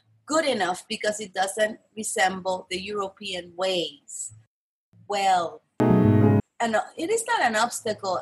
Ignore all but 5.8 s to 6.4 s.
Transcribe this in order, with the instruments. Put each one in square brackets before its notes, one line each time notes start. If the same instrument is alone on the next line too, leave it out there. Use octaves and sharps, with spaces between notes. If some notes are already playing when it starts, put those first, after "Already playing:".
Already playing: [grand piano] B2 A3 D#4 G#4
[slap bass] F#3
G#2
[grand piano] C#3 G#3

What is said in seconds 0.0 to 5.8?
good enough because it doesn't resemble the European ways. Well,